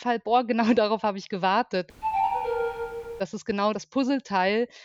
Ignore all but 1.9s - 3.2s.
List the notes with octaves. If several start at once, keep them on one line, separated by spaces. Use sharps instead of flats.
A5
G5
A#5
B4
A#4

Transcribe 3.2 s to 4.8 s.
Das ist genau das Puzzleteil,